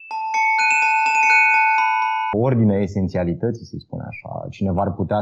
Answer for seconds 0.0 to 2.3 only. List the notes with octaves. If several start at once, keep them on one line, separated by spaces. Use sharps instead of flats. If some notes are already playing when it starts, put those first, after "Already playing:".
Already playing: E7
A5
A5 C#7
F#6 D#7
E7
A5
A5 E7
D#7
C#7
F#6 D#7
A5
B5
B5